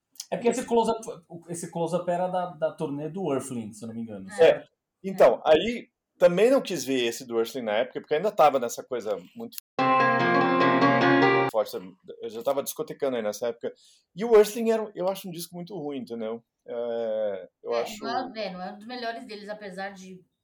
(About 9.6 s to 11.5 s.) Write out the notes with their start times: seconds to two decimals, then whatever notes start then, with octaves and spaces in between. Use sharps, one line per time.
9.79 C3 C4
10.00 A#3
10.19 F3 A#3
10.34 C#4
10.41 C4
10.60 C3 A#3 C#4
10.81 A#3 C#4
11.01 C3 C#4 F4
11.22 G4 A#4